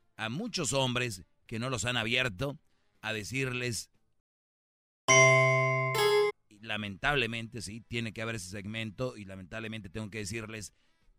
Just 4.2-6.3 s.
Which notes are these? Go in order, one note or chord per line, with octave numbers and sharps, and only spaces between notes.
C3 C6 C7 C#7
G#4 A4